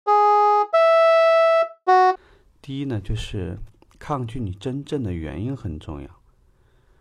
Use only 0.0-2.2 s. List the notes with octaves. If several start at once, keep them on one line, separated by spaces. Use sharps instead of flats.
G#4
E5
F#4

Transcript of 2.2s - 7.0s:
第一呢，就是。抗拒你真正的原因很重要。